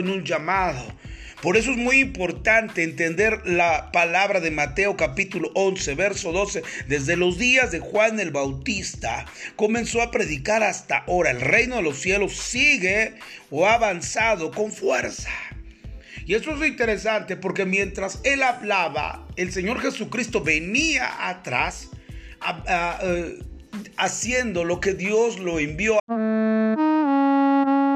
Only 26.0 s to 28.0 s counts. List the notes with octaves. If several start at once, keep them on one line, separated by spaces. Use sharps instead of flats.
A#3
A3
D#4
C#4
C#4